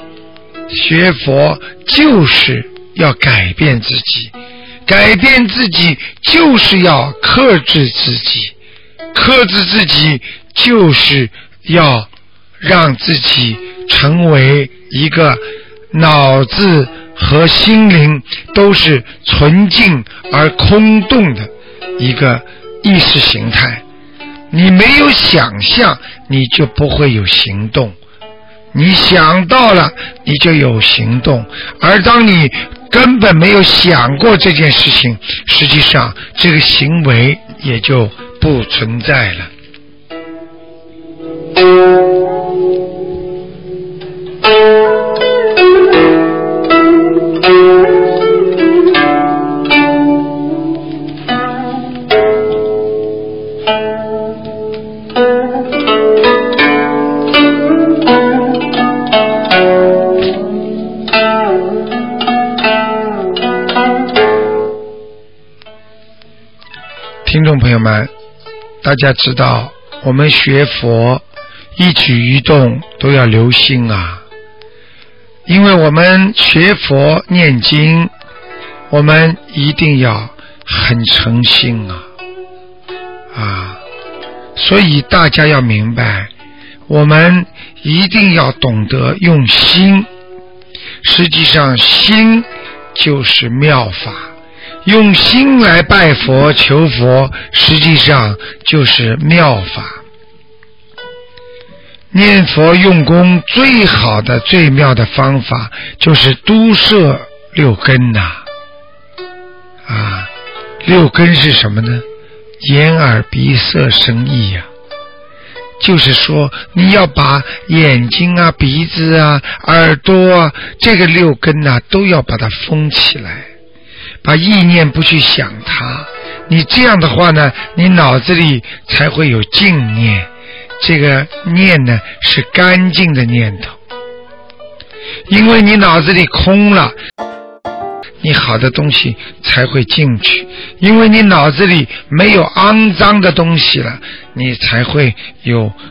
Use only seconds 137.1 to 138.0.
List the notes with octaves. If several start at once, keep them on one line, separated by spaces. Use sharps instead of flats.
A3 D4 F4 A#4 D5
A3 D4 F4 A#4 D5 F5
G4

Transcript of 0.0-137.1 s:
学佛就是要改变自己。改变自己就是要克制自己，克制自己就是要让自己成为一个脑子和心灵都是纯净而空洞的一个意识形态。你没有想象，你就不会有行动；你想到了，你就有行动。而当你根本没有想过这件事情，实际上这个行为也就不存在了。大家知道，我们学佛一举一动都要留心啊，因为我们学佛念经，我们一定要很诚心啊。啊，所以大家要明白，我们一定要懂得用心，实际上心就是妙法。用心来拜佛求佛，实际上就是妙法。念佛用功最好的、最妙的方法，就是都摄六根呐。啊，六根是什么呢？眼、耳、鼻、舌、身、意呀。就是说，你要把眼睛啊、鼻子啊、耳朵啊，这个六根呐，都要把它封起来。把意念不去想它，你这样的话呢，你脑子里才会有净念。这个念呢是干净的念头，因为你脑子里空了，